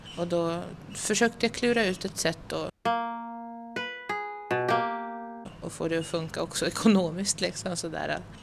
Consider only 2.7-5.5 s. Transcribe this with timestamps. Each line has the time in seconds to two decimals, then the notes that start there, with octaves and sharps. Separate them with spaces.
2.85 A#3
3.76 B4
4.09 G#4
4.51 B2
4.68 A#3 G4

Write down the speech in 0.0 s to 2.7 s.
Och då försökte jag klura ut ett sätt